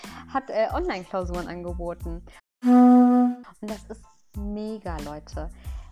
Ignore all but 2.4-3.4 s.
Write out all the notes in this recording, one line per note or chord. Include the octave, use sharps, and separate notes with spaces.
B3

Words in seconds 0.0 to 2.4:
hat äh, Online-Klausuren angeboten.